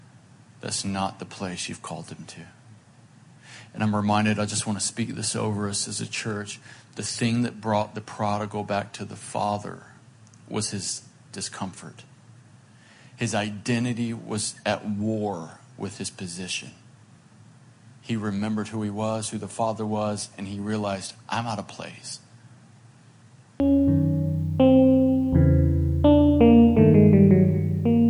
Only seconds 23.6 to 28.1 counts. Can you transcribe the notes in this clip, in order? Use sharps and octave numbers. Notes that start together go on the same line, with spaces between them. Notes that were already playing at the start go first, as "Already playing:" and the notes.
Already playing: E2 C#4
F#2 D#3
C4
E2 C#3 E3
D4
A#3
G2 D#3 A3
G#3
G3
F#3
A#3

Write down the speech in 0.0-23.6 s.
that's not the place you've called them to. And I'm reminded, I just want to speak this over us as a church. The thing that brought the prodigal back to the Father was his discomfort. His identity was at war with his position. He remembered who he was, who the Father was, and he realized, I'm out of place.